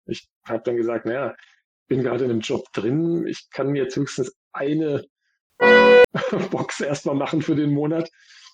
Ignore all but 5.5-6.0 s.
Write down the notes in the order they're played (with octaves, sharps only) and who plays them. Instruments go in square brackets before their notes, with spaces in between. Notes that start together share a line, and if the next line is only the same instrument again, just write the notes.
[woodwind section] C#3 F#3 A3 B4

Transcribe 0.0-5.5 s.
Ich habe dann gesagt, naja, bin gerade in einem Job drin, ich kann mir jetzt höchstens eine